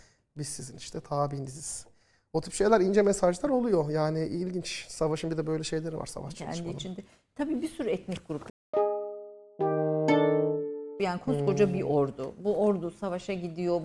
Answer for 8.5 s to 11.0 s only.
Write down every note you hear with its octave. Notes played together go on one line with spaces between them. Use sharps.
G#4 D#5
D#3 G4
D4 A4